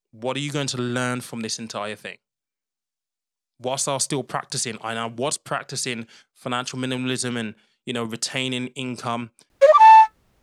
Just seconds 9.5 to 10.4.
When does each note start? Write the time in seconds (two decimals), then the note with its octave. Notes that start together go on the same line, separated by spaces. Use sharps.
9.62 C#5
9.68 D#5
9.73 D6
9.79 A5